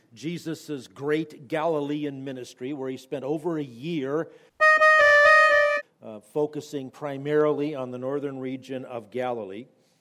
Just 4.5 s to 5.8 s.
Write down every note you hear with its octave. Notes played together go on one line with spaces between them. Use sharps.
D#5
D#5
D5
D#5
D5